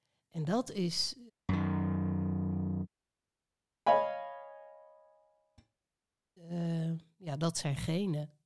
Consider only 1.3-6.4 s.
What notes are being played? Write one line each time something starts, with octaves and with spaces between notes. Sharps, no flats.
F#2 D#3
C#5 D#5 F5 G#5 B5